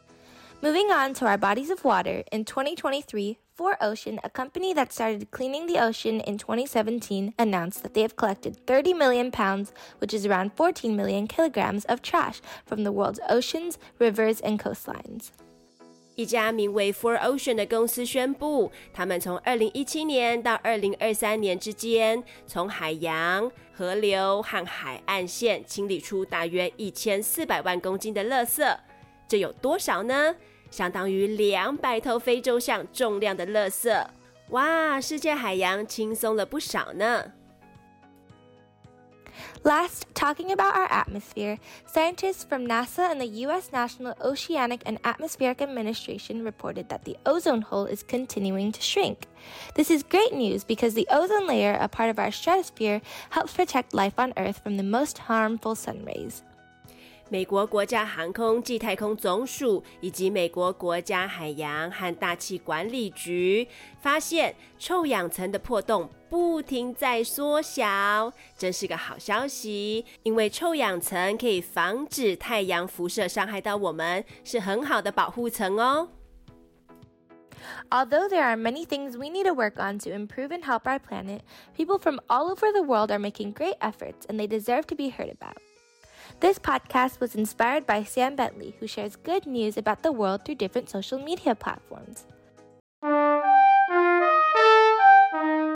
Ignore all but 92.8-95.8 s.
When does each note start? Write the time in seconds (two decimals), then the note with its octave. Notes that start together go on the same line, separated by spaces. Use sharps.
93.03 D4
93.43 G5
93.89 F4
94.21 D#5
94.55 A4
94.99 G5
95.34 D#4